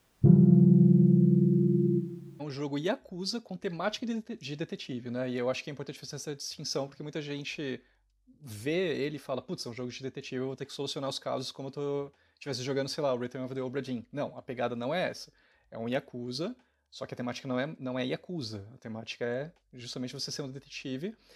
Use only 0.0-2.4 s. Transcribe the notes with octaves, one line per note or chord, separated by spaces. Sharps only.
C#3 E3 F3 G3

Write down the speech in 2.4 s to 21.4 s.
um jogo Yakuza com temática de, de detetive, né, e eu acho que é importante fazer essa distinção, porque muita gente vê ele e fala, putz, é um jogo de detetive, eu vou ter que solucionar os casos como eu estivesse jogando, sei lá, o Return of the Obra Dinn. Não, a pegada não é essa. É um Yakuza, só que a temática não é, não é Yakuza. A temática é justamente você ser um detetive